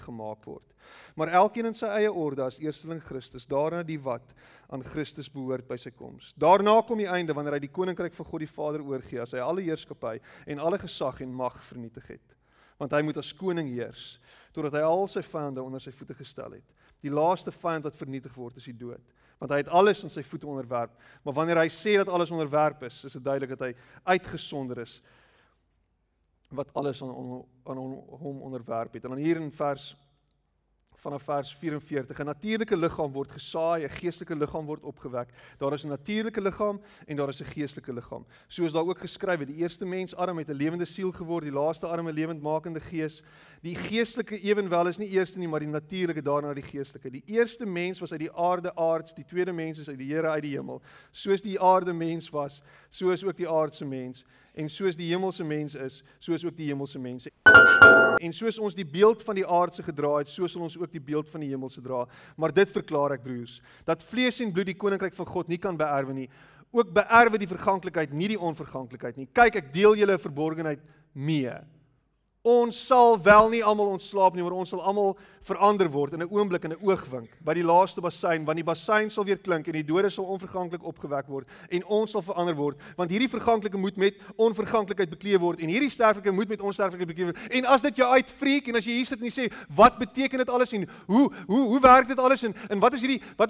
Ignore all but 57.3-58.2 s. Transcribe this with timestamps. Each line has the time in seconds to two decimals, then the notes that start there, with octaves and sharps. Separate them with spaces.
57.46 F#6
57.54 F6
57.82 F6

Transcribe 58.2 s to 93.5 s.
En soos ons die beeld van die aardse gedra het, so sal ons ook die beeld van die hemelse dra. Maar dit verklaar ek broers, dat vlees en bloed die koninkryk van God nie kan beerwe nie. Ook beerwe die verganklikheid nie die onverganklikheid nie. Kyk, ek deel julle verborgenheid mee. Ons sal wel nie almal ontslaap nie, maar ons sal almal verander word in 'n oomblik en 'n oogwink by die laaste bassein, want die bassein sal weer klink en die dode sal onverganklik opgewek word en ons sal verander word, want hierdie verganklike moet met onverganklikheid bekleed word en hierdie sterflike moet met onsterflikheid bekleed word. En as dit jou uitfreek en as jy hier sit en jy sê, "Wat beteken dit alles en hoe hoe hoe werk dit alles en en wat is hierdie wat